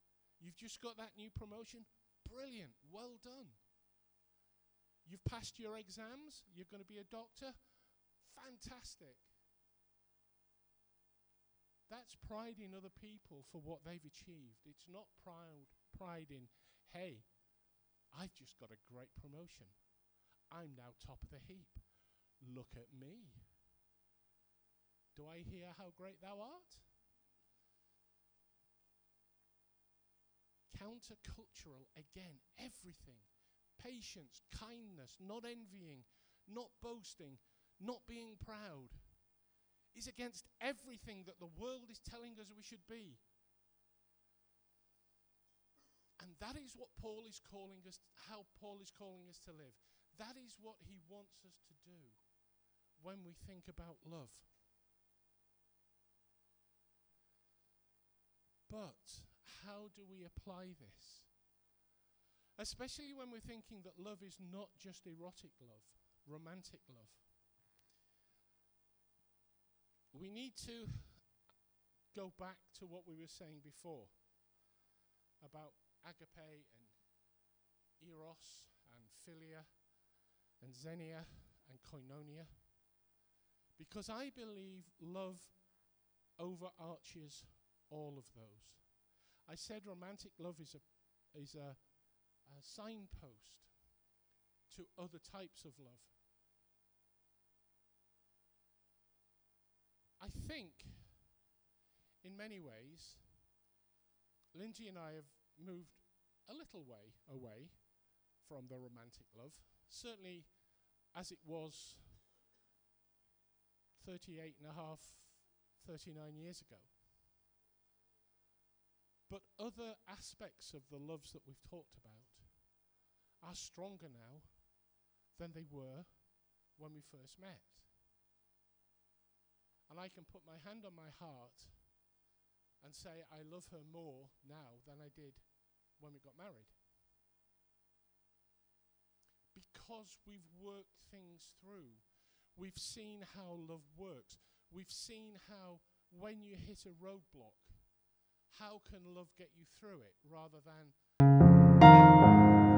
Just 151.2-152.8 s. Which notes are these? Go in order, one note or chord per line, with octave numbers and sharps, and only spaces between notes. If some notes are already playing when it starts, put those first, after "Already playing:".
Already playing: C#3
F2
D#3 F5 A#5
G#2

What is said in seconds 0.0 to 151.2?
You've just got that new promotion. Brilliant. Well done. You've passed your exams. You're going to be a doctor. Fantastic. That's pride in other people for what they've achieved. It's not proud pride in, hey, I've just got a great promotion. I'm now top of the heap. Look at me. Do I hear how great thou art? Countercultural, again, everything. Patience, kindness, not envying, not boasting, not being proud is against everything that the world is telling us we should be. And that is what Paul is calling us, how Paul is calling us to live. That is what he wants us to do when we think about love. But how do we apply this? Especially when we're thinking that love is not just erotic love, romantic love. We need to go back to what we were saying before about agape and eros and philia and xenia and koinonia. Because I believe love overarches all of those. I said romantic love is a, is a, a signpost to other types of love. I think, in many ways, Lindsay and I have moved a little way away from the romantic love. Certainly, as it was 38 and a half, 39 years ago. But other aspects of the loves that we've talked about are stronger now than they were when we first met. And I can put my hand on my heart and say, I love her more now than I did when we got married. Because we've worked things through. We've seen how love works. We've seen how, when you hit a roadblock, how can love get you through it rather than